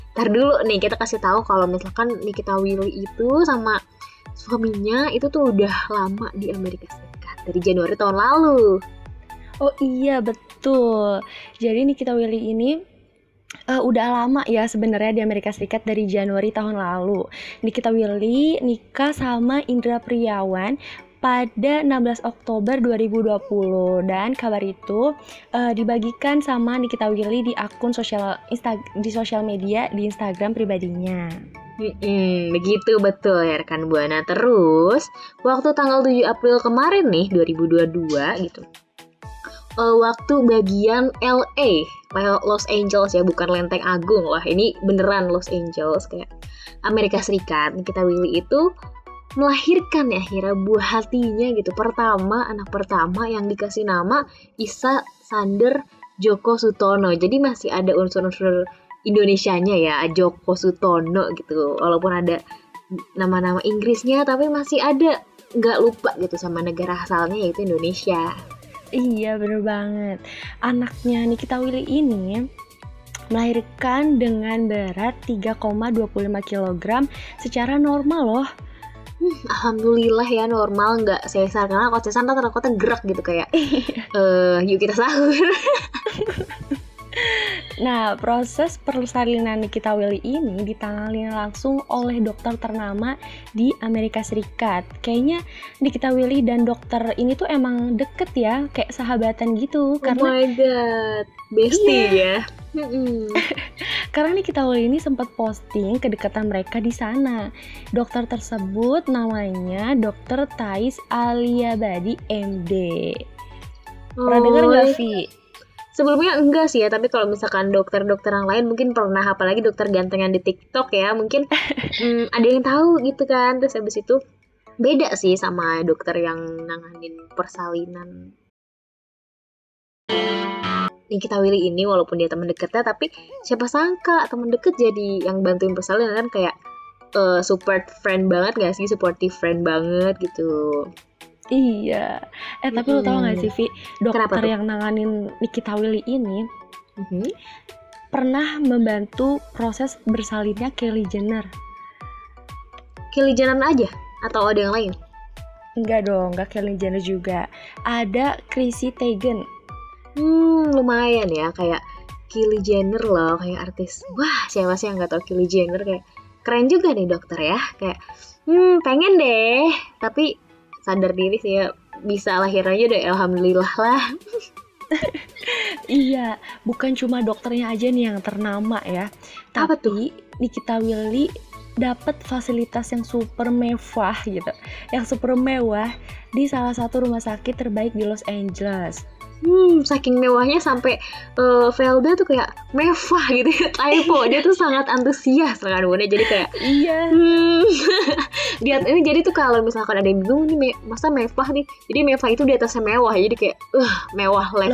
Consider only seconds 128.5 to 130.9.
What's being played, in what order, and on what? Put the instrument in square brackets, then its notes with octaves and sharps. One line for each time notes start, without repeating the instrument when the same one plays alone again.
[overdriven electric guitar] G3 [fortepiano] A3 F4
[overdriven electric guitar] F#2